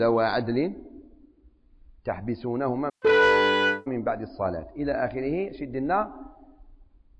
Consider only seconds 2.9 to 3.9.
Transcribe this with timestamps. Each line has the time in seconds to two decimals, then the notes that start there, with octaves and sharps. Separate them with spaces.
3.05 G2 A4 B4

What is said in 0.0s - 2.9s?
ذوى عدل تحبسونهما